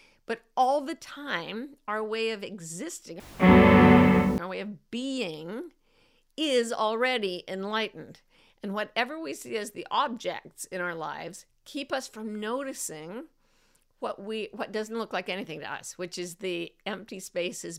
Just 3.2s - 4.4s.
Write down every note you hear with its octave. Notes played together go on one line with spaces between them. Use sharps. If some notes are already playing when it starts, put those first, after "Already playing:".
D2 G2 D3 F#3 B3 A4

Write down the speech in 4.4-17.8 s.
our way of being, is already enlightened. And whatever we see as the objects in our lives keep us from noticing what we what doesn't look like anything to us which is the empty spaces